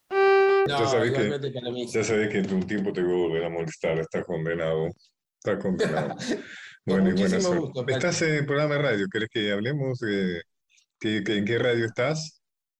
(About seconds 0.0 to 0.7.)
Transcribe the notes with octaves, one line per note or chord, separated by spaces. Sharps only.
G4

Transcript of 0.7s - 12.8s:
No, ya sabés que, ya sabés que en un tiempo te voy a volver a molestar. Estás condenado. Estás condenado. Con Bueno, y buena gusto. Estás en el programa de radio. ¿Querés que hablemos? de qué- ¿En qué radio estás?